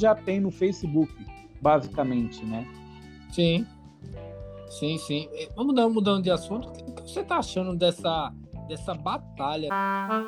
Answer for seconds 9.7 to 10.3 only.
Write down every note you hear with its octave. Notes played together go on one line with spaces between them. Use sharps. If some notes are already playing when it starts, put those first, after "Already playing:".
Already playing: G3
A3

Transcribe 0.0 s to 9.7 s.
já tem no Facebook, basicamente, né? Sim. Sim, sim. Vamos mudando, mudando de assunto. O que você está achando dessa, dessa batalha,